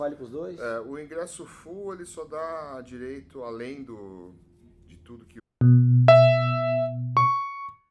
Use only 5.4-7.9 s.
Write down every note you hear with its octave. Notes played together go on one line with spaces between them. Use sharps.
B2
E5
C#6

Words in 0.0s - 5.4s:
vale para os dois? É, o ingresso full ele só dá direito, além do, tudo que